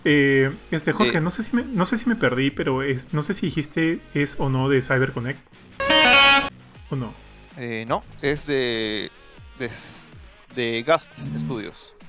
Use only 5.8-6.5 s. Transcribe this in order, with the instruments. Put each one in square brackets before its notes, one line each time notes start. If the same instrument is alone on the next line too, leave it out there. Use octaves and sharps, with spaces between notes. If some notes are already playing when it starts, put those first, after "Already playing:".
Already playing: [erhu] C#5
[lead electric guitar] D#4
B3
C#4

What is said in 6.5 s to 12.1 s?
o no. Eh, no, es de, de, de Gast Studios.